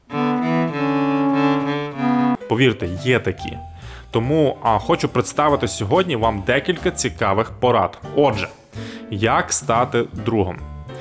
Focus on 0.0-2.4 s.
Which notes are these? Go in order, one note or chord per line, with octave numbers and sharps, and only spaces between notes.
D3 B3
E3
D3 C#4
D3
D3
C#3 B3